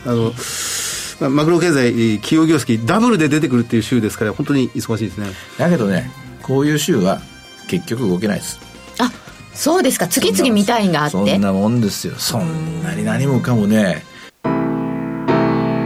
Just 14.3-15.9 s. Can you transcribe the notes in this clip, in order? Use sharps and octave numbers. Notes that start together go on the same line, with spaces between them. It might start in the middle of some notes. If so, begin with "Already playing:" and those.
C2 C3 E3 A3 B5
C2 C3 E3 A3 A#5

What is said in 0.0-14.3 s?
あのまあマクロ経済企業業績ダブルで出てくるっていう週ですから本当に忙しいですね。だけどね、こういう週は結局動けないです。あ、そうですか。次々見たいがあって。そんなもんですよ。そんなに何もかもね、